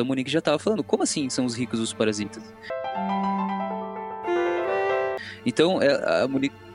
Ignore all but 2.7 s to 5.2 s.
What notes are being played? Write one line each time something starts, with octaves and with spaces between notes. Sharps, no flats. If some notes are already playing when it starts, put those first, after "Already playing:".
Already playing: C5 E5
E5 G5
G3 F5 A5
G5 B5
G5 B5
A5 C6
G5 B5
E5 G5
A4
G4
A4
A4
F4 A4
G4 B4
A4 C5
C5 E5
G4 B4 D5
C5 E5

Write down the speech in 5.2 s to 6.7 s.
Então, é, a Monique.